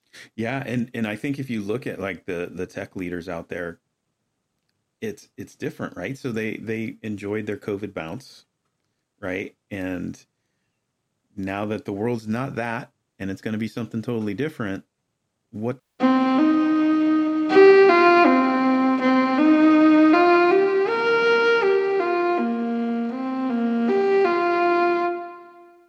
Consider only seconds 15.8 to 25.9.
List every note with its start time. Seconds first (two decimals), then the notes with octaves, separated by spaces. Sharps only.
16.01 C4
16.39 D#4
17.50 G4
17.89 F4
18.25 C4
19.01 C4
19.38 D#4
20.13 F4
20.50 G4
20.88 A#4
21.63 G4
22.00 F4
22.38 A#3
23.13 C4
23.50 A#3
23.88 G4
24.24 F4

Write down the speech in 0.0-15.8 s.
Yeah, and and I think if you look at like the the tech leaders out there, it's it's different, right? So they they enjoyed their COVID bounce, right? And now that the world's not that and it's going to be something totally different, what